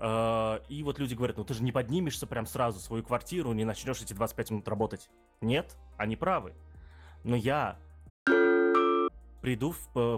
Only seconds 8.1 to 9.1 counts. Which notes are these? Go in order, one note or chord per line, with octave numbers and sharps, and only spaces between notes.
C#4 F4 A4 F6 G6
D6 E6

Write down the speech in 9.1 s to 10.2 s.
приду, в, э,